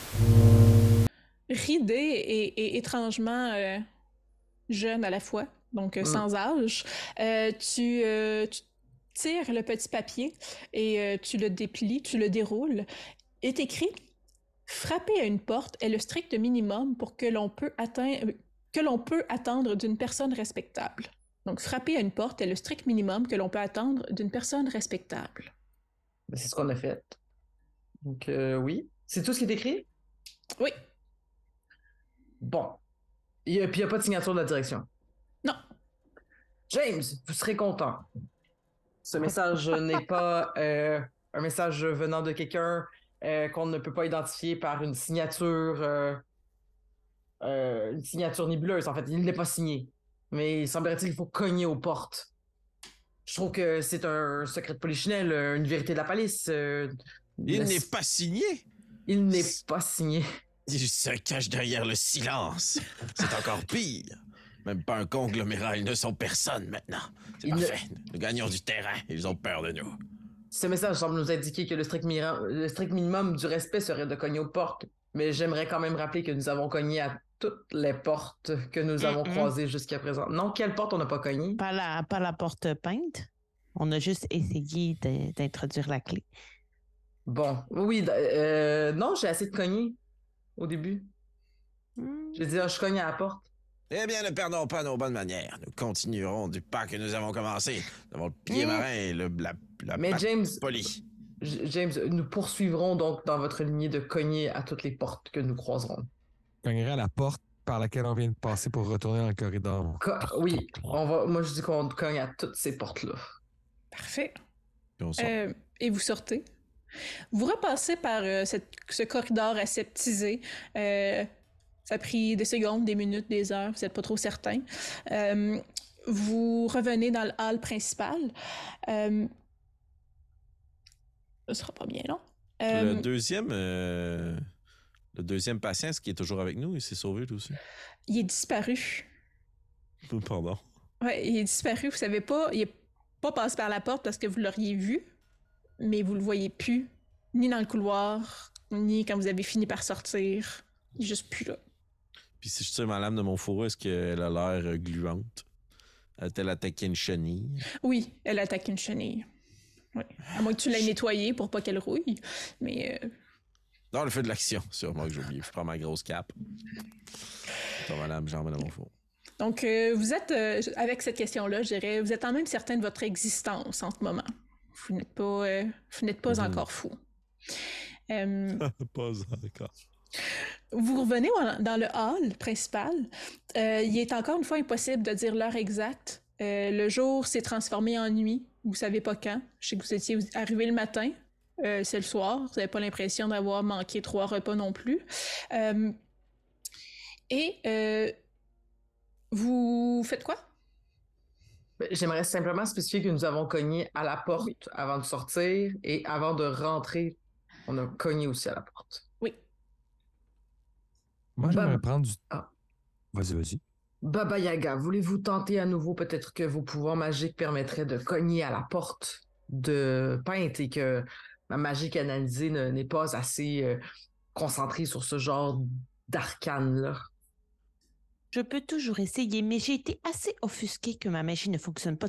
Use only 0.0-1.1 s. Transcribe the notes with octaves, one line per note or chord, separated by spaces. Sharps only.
G#1 A#2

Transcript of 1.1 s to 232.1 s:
ridé et, et étrangement euh, jeune à la fois, donc euh, Mm. sans âge. Tu, tu tires le petit papier et tu le déplies, tu le déroules. Est écrit Frapper à une porte est le strict minimum pour que l'on peut atteindre que l'on peut attendre d'une personne respectable. Donc, frapper à une porte est le strict minimum que l'on peut attendre d'une personne respectable. Ben, C'est ce qu'on a fait. Donc, euh, oui. C'est tout ce qui est écrit? Oui. Bon. Et puis, il n'y a pas de signature de la direction? Non. James, vous serez content. Ce message n'est pas euh, un message venant de quelqu'un euh, qu'on ne peut pas identifier par une signature, une signature nébuleuse. En fait, il n'est pas signé. Mais il semblerait-il qu'il faut cogner aux portes. Je trouve que c'est un secret de polichinelle, euh, une vérité de la police. euh, Il n'est pas signé! il n'est pas signé. Il se cache derrière le silence. C'est encore pire. Même pas un conglomérat, ils ne sont personne maintenant. C'est Ils ne- parfait. Nous gagnons du terrain. Ils ont peur de nous. Ce message semble nous indiquer que le strict, le strict minimum du respect serait de cogner aux portes, mais j'aimerais quand même rappeler que nous avons cogné à toutes les portes que nous avons croisées jusqu'à présent. Non, quelle porte on n'a pas cogné? Pas la, pas la porte peinte. On a juste essayé d'introduire la clé. Bon, oui, euh, non, j'ai assez de cogner au début. Hmm. J'ai dit, ah, je cogne à la porte. Eh bien, ne perdons pas nos bonnes manières. Nous continuerons du pas que nous avons commencé. Nous avons le pied Mm. marin et le, la, la Mais James, polie. J- James, nous poursuivrons donc dans votre lignée de cogner à toutes les portes que nous croiserons. Cognerait à la porte par laquelle on vient de passer pour retourner dans le corridor. Co- oui, on va, moi je dis qu'on cogne à toutes ces portes-là. Parfait. Sort. Euh, et vous sortez. Vous repassez par euh, cette- ce corridor aseptisé. Euh, Ça a pris des secondes, des minutes, des heures, vous n'êtes pas trop certain. Euh, vous revenez dans le hall principal. Euh, ce sera pas bien long. le deuxième, le deuxième patient, est-ce qu'il est toujours avec nous? Il s'est sauvé lui aussi? Il est disparu. Pardon. Ouais, il est disparu. Vous savez pas, il est pas passé par la porte parce que vous l'auriez vu, mais vous le voyez plus, ni dans le couloir, ni quand vous avez fini par sortir. Il est juste plus là. Puis si je tire ma lame de mon fourreau, est-ce qu'elle a l'air euh, gluante? A-t-elle attaqué une chenille? Oui, elle a attaqué une chenille. Oui. À moins que tu l'aies nettoyée pour pas qu'elle rouille. Mais. Euh... Non, elle fait de l'action, sûrement que j'ai oublié. Je prends ma grosse cape. Ton ma lame, j'en mets dans mon fourreau. Donc, euh, vous êtes, euh, avec cette question-là, je dirais, vous êtes quand même certain de votre existence en ce moment. Vous n'êtes pas, euh, vous n'êtes pas mhm. encore fou. pas encore. Vous revenez dans le hall principal. il est encore une fois impossible de dire l'heure exacte. le jour s'est transformé en nuit. Vous savez pas quand. Je sais que vous étiez arrivé le matin. C'est le soir. Vous n'avez pas l'impression d'avoir manqué trois repas non plus. et vous faites quoi? Ben, j'aimerais simplement spécifier que nous avons cogné à la porte avant de sortir et avant de rentrer, on a cogné aussi à la porte. Oui. Moi, j'aimerais prendre du. Ah. Vas-y, vas-y. Baba Yaga, voulez-vous tenter à nouveau peut-être que vos pouvoirs magiques permettraient de cogner à la porte de Peinte et que ma magie canalisée n'est pas assez euh, concentrée sur ce genre d'arcane-là? Je peux toujours essayer, mais j'ai été assez offusquée que ma magie ne fonctionne pas